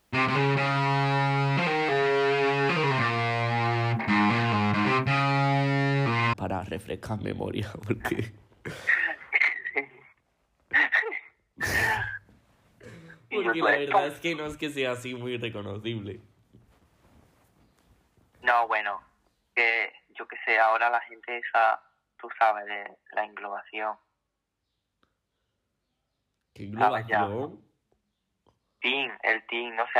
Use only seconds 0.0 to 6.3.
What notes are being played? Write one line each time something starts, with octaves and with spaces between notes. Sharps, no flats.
C3
C3
C#3
C#3
F3
D#3
C#3
F3
D#3
C#3
C3
A#2
G#2
A#2
G#2
G#2
C3
C#3
A#2